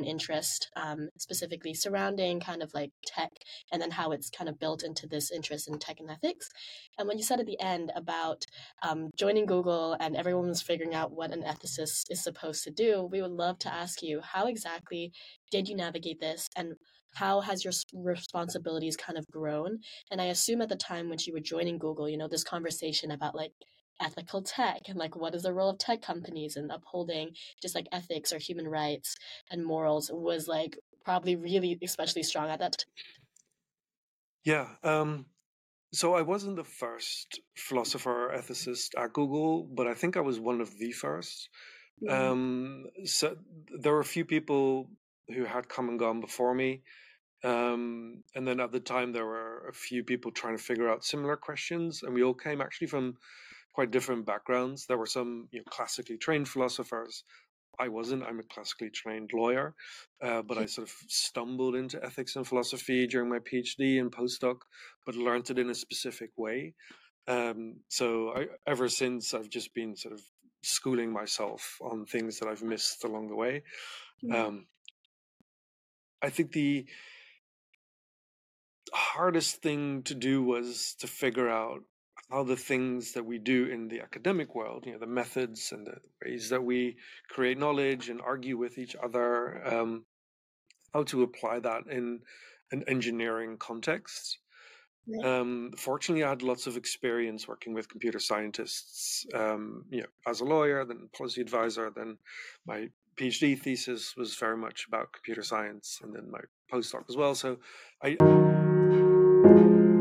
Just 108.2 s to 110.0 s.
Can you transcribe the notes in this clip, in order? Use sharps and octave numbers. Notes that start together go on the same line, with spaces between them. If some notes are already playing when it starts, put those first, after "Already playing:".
Already playing: D#3 F#3
F3 G#3